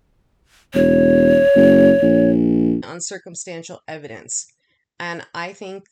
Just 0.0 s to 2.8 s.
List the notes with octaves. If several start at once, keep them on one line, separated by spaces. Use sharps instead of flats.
E1 C#5
F#1
A#1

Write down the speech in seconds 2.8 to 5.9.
on circumstantial evidence. And I think